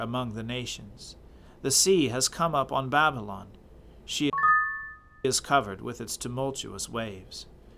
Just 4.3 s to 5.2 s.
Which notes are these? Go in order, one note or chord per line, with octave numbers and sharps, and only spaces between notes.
C#6
A6
D#6
A6